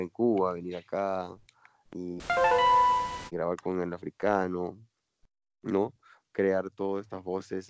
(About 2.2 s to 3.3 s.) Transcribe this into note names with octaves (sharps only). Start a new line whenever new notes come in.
F5
C5
A5
B4
B5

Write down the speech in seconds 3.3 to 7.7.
grabar con el africano, ¿no? Crear todas estas voces,